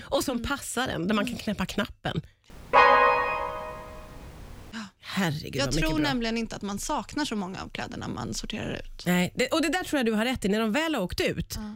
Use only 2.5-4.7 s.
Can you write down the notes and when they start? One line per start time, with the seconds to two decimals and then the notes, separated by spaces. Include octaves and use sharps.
2.73 B4 C#5 D#5 G#5 A#5 C6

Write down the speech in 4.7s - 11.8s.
Herregud Jag tror bra. nämligen inte att man saknar så många av kläderna man sorterar ut. Nej, det, och det där tror jag du har rätt i. När de väl har åkt ut,